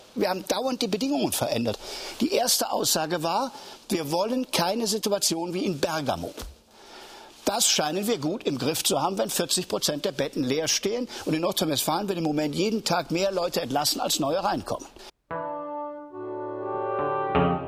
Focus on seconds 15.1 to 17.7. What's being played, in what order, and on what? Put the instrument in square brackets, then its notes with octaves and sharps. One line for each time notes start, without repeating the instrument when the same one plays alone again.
[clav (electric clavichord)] E3 [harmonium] D4
[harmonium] A2 D4 F#4
[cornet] G4
[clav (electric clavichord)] D3
[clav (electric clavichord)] F2 C#3 [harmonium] D#5